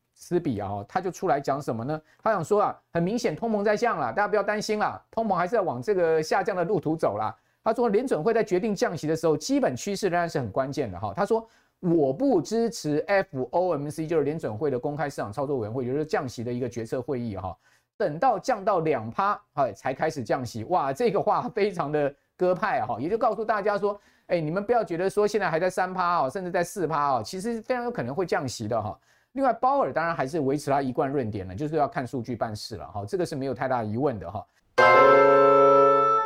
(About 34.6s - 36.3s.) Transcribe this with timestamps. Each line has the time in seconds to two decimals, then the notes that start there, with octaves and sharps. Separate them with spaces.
34.78 B2 C5 F5 E6
34.94 C#3 A4